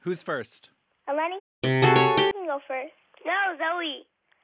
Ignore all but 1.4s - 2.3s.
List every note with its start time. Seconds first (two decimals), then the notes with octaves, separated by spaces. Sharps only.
1.64 C3
1.82 F#4 G#4 A4
1.96 C#5
2.17 G4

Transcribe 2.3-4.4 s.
can go first. No, Zoe.